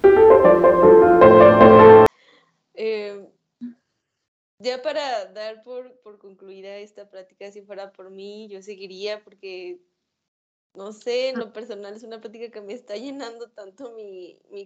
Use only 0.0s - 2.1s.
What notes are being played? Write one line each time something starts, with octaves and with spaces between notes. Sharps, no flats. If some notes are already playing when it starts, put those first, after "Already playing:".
G4
A4
C5
F3 D5
C5
F3 A4
F4
A2 C5
D5
A2 C5
A4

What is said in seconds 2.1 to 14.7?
Em, ya para dar por, por, concluida esta plática, si fuera por mí, yo seguiría porque, no sé, en lo personal es una plática que me está llenando tanto mi, mi